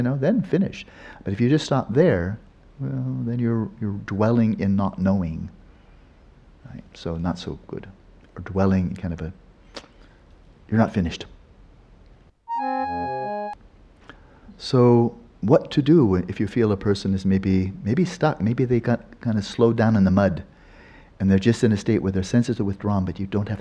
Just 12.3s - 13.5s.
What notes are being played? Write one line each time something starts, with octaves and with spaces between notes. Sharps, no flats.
A#5
C4 G#5
F2
C3
G#3